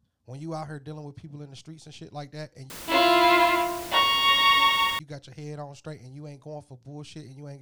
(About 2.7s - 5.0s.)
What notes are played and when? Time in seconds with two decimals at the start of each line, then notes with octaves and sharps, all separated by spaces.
2.88 E4 F4
3.92 A#5 C#6